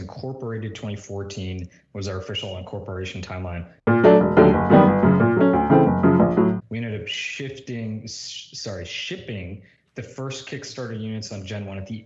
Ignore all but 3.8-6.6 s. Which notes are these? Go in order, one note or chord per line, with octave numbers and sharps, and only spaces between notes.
A#2
F#3 A3 D4
E1
D#2 D3 F#3 A3
F#1
F#2 D#3 G3 B3
G1
F#2 C#3
A#2
F#3 A3 C#4
D2
C#3 E3 A3 C4
F#1
F#2 C#3 F3
A#1
A2 F#3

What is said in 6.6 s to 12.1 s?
We ended up shifting sorry shipping the first kickstarter units on gen 1 at the